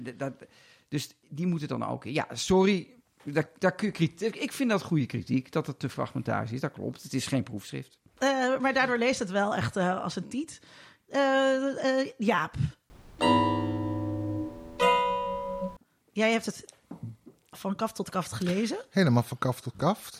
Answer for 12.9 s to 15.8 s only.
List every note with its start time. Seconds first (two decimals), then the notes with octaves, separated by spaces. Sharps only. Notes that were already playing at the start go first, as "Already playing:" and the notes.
13.21 E2 G#2 A#5 B5
14.80 F#3 B4 D#5 F5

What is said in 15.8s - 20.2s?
jij hebt het van kaft tot kaft gelezen. Helemaal van kaft tot kaft.